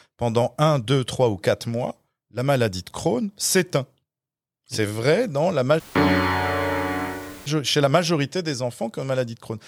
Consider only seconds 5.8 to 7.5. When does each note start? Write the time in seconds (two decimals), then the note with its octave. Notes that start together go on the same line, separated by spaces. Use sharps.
5.95 F#2 D3